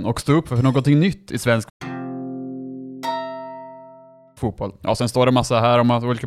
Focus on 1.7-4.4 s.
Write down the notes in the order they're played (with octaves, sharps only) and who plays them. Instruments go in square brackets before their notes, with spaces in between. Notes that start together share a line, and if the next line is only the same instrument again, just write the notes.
[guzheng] C3 F3 G4
[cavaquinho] E5 A#5